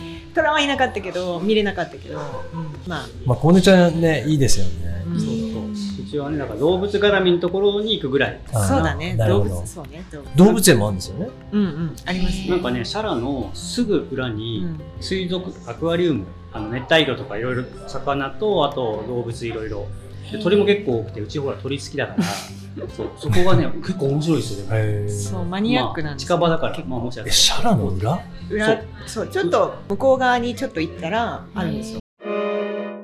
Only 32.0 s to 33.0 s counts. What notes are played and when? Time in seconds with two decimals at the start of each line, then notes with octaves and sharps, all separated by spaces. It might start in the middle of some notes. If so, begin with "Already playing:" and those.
32.23 G3 G#3 F4 B4 D5 D#5